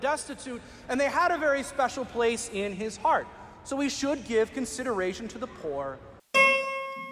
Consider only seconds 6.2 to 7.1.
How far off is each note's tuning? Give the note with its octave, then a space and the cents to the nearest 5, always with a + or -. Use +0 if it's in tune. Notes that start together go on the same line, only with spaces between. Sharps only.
C#5 -45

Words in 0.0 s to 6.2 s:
destitute, and they had a very special place in his heart. So we should give consideration to the poor